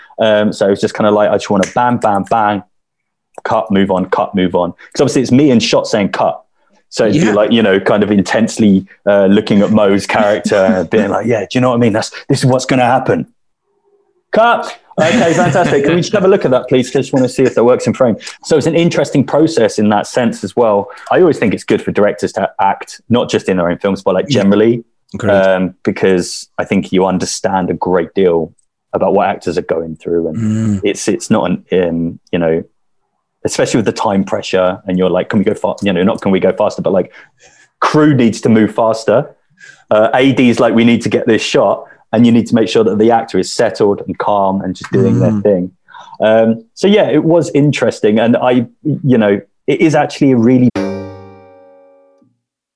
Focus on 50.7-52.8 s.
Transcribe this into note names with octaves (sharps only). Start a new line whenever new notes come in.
G2 C#4 G4 A#4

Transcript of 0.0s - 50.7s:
Um, so it was just kind of like, I just want to bam, bam, bang, cut, move on, cut, move on. Because obviously it's me and shot saying cut. So it'd Yeah. be like, you know, kind of intensely uh, looking at Moe's character and being like, yeah, do you know what I mean? That's, this is what's going to happen. Cut. Okay, fantastic. Can we just have a look at that, please? Just want to see if that works in frame. So it's an interesting process in that sense as well. I always think it's good for directors to act, not just in their own films, but like generally, um, because I think you understand a great deal about what actors are going through, and Mm. it's it's not an um, you know, especially with the time pressure, and you're like, can we go fast? You know, not can we go faster, but like, crew needs to move faster. Uh, is like, we need to get this shot, and you need to make sure that the actor is settled and calm and just doing their thing. Um, so yeah, it was interesting, and I, you know, it is actually a really